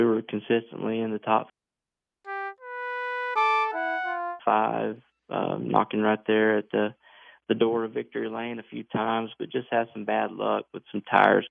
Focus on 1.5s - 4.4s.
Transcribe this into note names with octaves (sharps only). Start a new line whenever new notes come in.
G4
B4
A4 D6
E4 F#5
F4